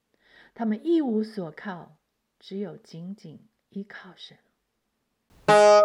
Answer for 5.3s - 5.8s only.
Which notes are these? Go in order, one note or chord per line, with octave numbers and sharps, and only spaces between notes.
G#3